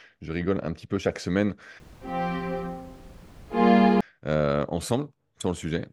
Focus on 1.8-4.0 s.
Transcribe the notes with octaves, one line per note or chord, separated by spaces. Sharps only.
F3 C4 G4
G3 A#3 F4 G#4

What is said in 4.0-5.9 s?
euh, ensemble sur le sujet.